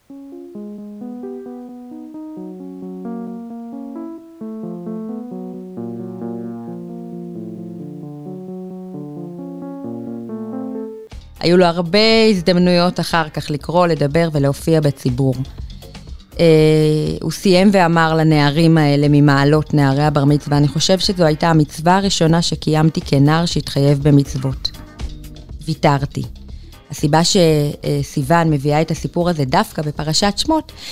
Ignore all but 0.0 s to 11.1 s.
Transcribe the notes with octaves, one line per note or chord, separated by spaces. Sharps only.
C#4
F4
G#3
G#3
B3
G4
B3
B3
D#4
D#4
F#3
C#4
F#3
A#3
A#3
A#3
C#4
E4
E4
A3
F3
A3
B3
F#3
F#3
A#2
F#3
A#2
A#3
F3
A#3
F3
A2
F3
D3
D3
F#3
F#3
F#3
D3
F3
C#4
C#4
A#2
A#2
A3
C4
A4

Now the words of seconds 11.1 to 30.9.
היו לו הרבה הזדמנויות אחר כך לקרוא, לדבר ולהופיע בציבור. Uh, הוא סיים ואמר לנערים האלה ממעלות, נערי הבר מצווה, אני חושב שזו הייתה המצווה הראשונה שקיימתי כנער שהתחייב במצוות. ויתרתי. הסיבה שסיוון מביאה את הסיפור הזה דווקא בפרשת שמות,